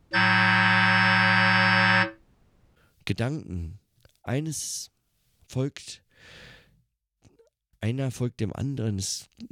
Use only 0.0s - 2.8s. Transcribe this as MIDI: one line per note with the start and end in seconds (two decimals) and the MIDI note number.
0.13 2.02 45
0.13 2.02 54
0.13 2.02 91
0.13 2.02 93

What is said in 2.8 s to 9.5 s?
Gedanken. Eines folgt, einer folgt dem anderen, es